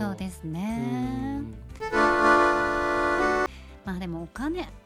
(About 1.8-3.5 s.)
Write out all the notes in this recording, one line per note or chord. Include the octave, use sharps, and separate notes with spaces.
A4
A3 D4 F4 A4 B4
A4
B4
B4
B4
B4
D4 F#4 A4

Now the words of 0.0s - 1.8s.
そうですね、